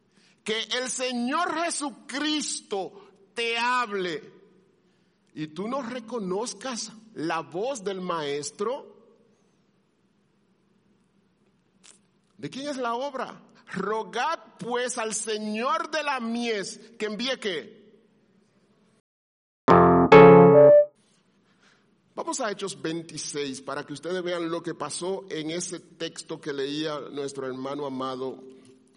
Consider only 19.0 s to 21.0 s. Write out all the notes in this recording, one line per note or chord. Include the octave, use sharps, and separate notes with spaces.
F2 C3
C#3 F3 A4 G#5
D5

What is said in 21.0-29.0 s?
Vamos a Hechos 26 para que ustedes vean lo que pasó en ese texto que leía nuestro hermano amado